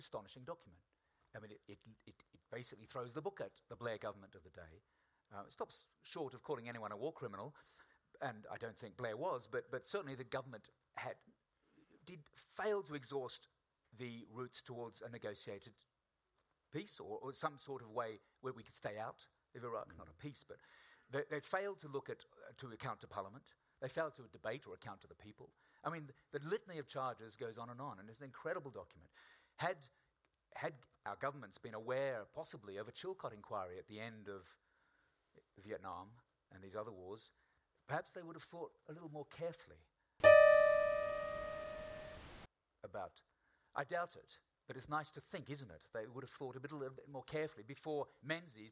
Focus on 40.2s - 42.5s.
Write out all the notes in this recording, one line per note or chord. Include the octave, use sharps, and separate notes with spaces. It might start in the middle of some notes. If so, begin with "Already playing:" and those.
D5 D#5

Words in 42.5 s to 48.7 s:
about. I doubt it, but it's nice to think, isn't it? They would have thought a bit, a little bit more carefully before Menzies